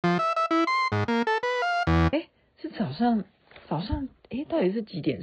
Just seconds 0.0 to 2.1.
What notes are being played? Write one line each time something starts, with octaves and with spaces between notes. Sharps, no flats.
F3
E5
E5
E4
C6
G#2
A#3
A4
B4
F5
E2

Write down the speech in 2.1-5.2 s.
是早上早上。诶，到底是几点？